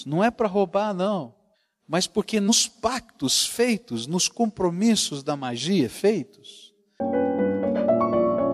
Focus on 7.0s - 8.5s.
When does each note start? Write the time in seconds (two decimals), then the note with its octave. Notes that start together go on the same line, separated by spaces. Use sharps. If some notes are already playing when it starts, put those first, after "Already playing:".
Already playing: G2 A#3 C#4 C#5 G5
7.13 C#4 B4
7.38 G2 B4
7.63 A#3 C#5
7.76 D5
7.88 A#2 E5
8.00 C#6
8.13 A#1 D5
8.38 C#4 C#5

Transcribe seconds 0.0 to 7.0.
Não é para roubar, não mas porque nos pactos feitos, nos compromissos da magia feitos,